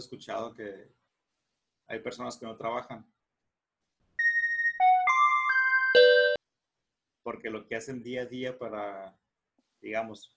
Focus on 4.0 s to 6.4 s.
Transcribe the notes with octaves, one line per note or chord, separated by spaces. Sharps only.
A#6
F#5
C6 D6 C7
G6
B4 D5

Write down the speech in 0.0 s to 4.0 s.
escuchado que hay personas que no trabajan